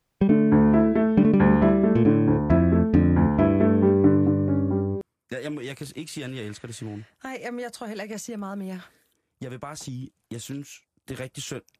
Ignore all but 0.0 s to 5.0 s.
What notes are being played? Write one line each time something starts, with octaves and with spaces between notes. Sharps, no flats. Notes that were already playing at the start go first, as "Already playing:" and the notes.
G3
D3 A3
D2
E4
A3
D3 G3
A3
G3
D2
G3 E4
A3
A#2
A2 D3
D2
F2 E4
A3
F2 D3
D2
G2 E4
A3
G3
D3
D3
C#4
G3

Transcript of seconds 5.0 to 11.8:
Jeg, jeg, jeg kan ikke sige andet, jeg elsker det, Simone. Nej, jamen, jeg tror heller ikke, jeg siger meget mere. Jeg vil bare sige, jeg synes, det er rigtig synd